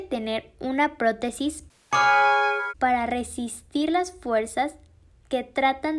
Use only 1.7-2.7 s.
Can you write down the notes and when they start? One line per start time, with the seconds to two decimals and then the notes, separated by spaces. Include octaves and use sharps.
1.93 G#4 B4 C#5 G#5 D6 F6 C#7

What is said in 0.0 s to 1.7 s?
tener una prótesis